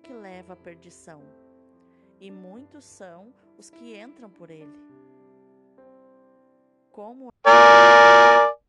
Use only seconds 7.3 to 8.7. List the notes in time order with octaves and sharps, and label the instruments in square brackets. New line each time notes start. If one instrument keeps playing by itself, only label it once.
[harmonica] A#4 D5 G#5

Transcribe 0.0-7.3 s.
que leva à perdição, e muitos são os que entram por ele. Como